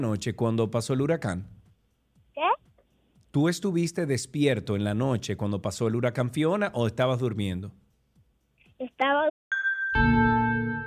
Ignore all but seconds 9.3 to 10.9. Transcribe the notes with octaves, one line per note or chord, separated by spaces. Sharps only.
G6
A#2 D3 A4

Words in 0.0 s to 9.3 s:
noche cuando pasó el huracán? ¿Qué? ¿Tú estuviste despierto en la noche cuando pasó el huracán Fiona o estabas durmiendo? Estaba